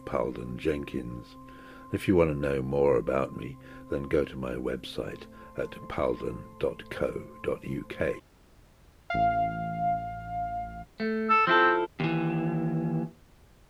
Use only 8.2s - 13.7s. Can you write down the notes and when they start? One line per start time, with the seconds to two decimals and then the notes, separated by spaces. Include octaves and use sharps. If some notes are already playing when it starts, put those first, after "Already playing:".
9.10 A1 F5
11.00 A3
11.29 A4
11.47 F3 C4 E4 A4
12.00 D#2 E3